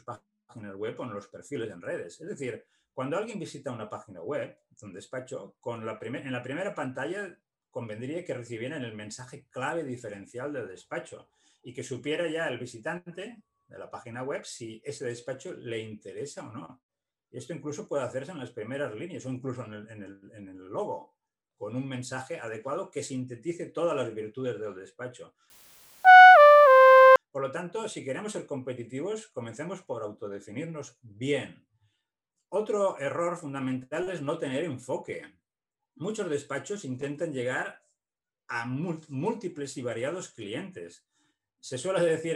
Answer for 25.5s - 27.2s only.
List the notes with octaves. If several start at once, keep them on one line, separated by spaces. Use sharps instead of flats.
F#5
D5
C5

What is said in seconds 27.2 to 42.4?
Por lo tanto, si queremos ser competitivos, comencemos por autodefinirnos bien. Otro error fundamental es no tener enfoque. Muchos despachos intentan llegar a múltiples y variados clientes. Se suele decir